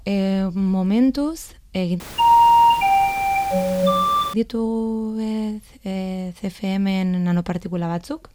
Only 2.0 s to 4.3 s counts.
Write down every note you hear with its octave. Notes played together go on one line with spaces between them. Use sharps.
A#5
G5
F#3
D6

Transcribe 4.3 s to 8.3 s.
ditu e, e, CFM-en nanopartikula batzuk,